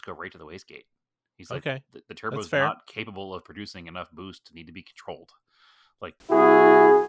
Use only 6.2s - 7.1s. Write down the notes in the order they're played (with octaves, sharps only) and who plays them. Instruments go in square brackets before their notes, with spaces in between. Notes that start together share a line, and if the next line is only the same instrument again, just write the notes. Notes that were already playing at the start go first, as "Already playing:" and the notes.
[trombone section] C2 E4 F#4 G#4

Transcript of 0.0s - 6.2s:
go right to the wastegate." He's like, Okay. "The, the turbo is not capable of producing enough boost to need to be controlled. Like,